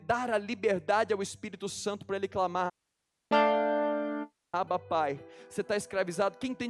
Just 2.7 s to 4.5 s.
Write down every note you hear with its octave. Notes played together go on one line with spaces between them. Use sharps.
A3 D4 F5 G6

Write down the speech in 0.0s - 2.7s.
dar a liberdade ao Espírito Santo para ele clamar,